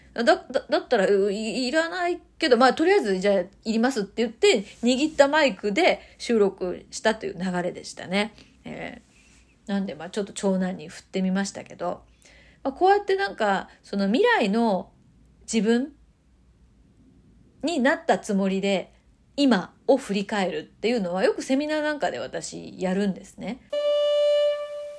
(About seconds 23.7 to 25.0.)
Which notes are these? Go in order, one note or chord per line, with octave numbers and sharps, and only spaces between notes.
D5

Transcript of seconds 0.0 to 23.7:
だ、だ、だったらい、いらないけど、まあ、とりあえず、じゃあ、いりますって言って、握ったマイクで収録したという流れでしたね。えー、なんで、まあ、ちょっと長男に振ってみましたけど、まあ、こうやってなんか、その未来の自分になったつもりで、今を振り返るっていうのはよくセミナーなんかで私やるんですね。